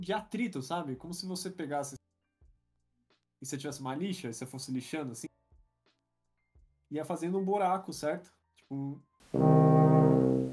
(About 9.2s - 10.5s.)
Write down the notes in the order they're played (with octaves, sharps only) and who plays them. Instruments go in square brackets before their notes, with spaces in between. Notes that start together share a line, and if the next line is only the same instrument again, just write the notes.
[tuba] C2 [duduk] D#3